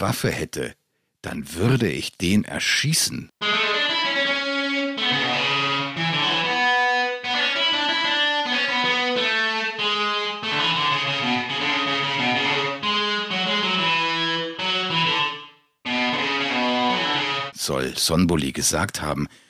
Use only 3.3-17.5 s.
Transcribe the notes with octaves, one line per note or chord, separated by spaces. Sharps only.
G#3
A3
G#3
D4
E4
C#4
C#4
C#4
A3
B3
C#3
B2
C#3
E3
D3
F#3
E3
B3
B3
D4
C#4
E4
D4
E4
D4
B3
C#4
B3
B3
A3
G#3
A3
D3
E3
D3
C#3
C#3
B2
C#3
D3
C#3
C#3
C#3
B2
C#3
D3
C#3
G#3
F#3
G#3
F#3
E3
F#3
E3
D3
B2
D3
C#3
C#3
B2
F#3
E3
D3
C#3